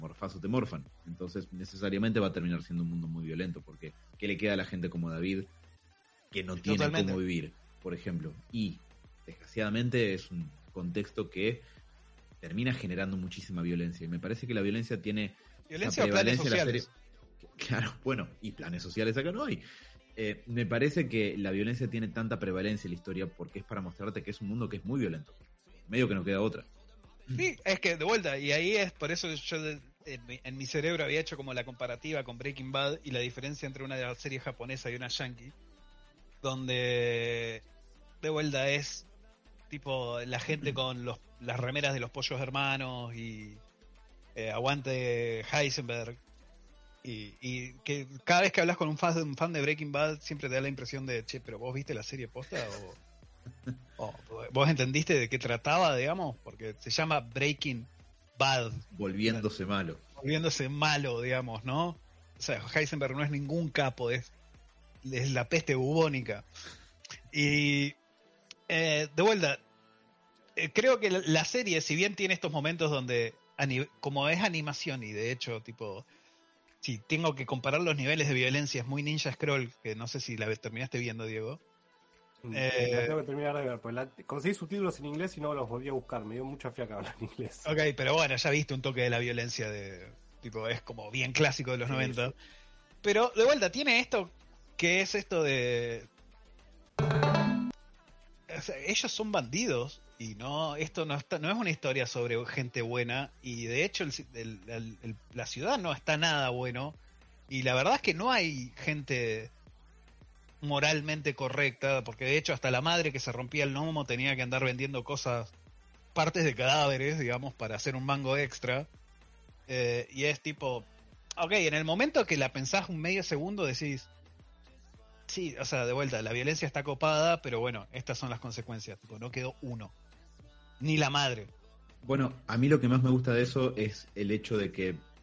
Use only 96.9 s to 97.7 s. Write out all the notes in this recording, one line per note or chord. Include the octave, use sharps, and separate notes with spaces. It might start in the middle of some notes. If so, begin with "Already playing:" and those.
D3 A3
D3 A3
D4
G#3 E4
B3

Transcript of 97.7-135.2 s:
o sea, ellos son bandidos y no esto no está, no es una historia sobre gente buena y de hecho el- el- el- el- la ciudad no está nada bueno y la verdad es que no hay gente moralmente correcta porque de hecho hasta la madre que se rompía el gnomo tenía que andar vendiendo cosas partes de cadáveres digamos para hacer un mango extra Eh, y es tipo ok en el momento que la pensás un medio segundo decís Sí, o sea, de vuelta, la violencia está copada, pero bueno, estas son las consecuencias. Tipo, no quedó uno. Ni la madre. Bueno, a mí lo que más me gusta de eso es el hecho de que